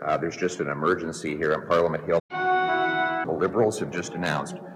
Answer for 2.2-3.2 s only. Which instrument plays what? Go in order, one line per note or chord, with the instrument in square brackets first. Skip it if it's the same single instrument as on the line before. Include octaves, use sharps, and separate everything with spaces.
[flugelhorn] F#4 [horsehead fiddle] F#5
[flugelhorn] E4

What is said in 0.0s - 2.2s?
Uh, there's just an emergency here in Parliament Hill.